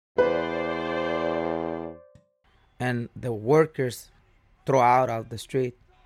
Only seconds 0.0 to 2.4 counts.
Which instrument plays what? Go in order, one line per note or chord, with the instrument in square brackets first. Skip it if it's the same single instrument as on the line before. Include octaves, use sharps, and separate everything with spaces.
[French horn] E2 [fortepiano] B4 [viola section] C5 D5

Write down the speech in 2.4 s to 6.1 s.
and the workers throw out of the street